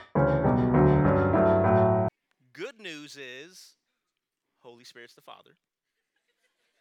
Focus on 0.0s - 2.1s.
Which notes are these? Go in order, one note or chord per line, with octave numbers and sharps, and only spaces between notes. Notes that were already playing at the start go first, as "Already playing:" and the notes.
D2 C#3 E3 A3 C#4
B1 B2 G3
E1 D2 D3 F#3
G2 F#3 C#4
G2 F#3 A3 E4
A2 F#3 A3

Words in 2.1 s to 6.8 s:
Good news is Holy Spirit's the Father.